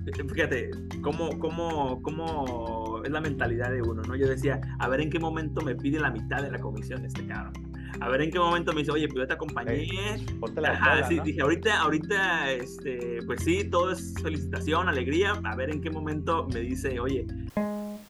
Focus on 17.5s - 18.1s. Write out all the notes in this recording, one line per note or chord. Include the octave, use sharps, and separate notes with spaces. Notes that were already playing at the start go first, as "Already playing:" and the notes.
G#3